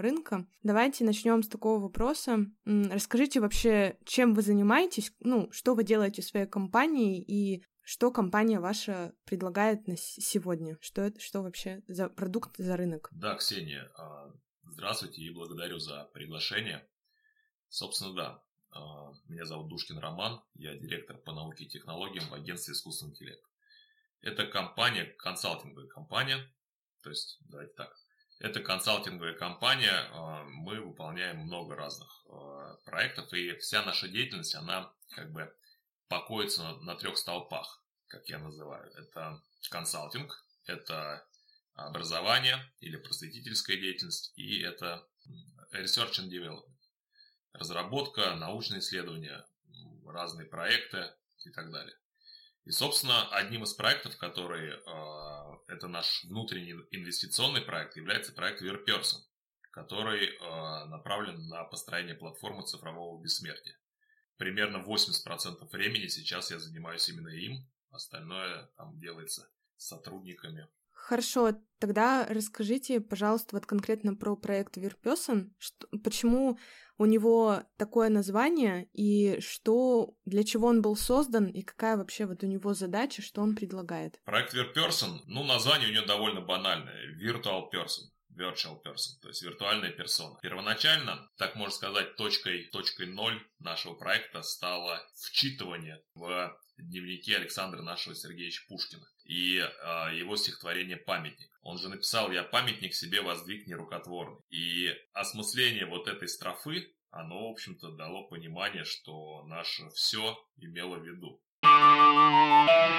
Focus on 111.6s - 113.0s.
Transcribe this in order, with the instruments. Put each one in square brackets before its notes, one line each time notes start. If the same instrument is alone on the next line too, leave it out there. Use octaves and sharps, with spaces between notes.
[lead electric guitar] D3 [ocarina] D6
[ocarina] D6
D6
D6
A#5
A5
[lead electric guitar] E3 [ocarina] E5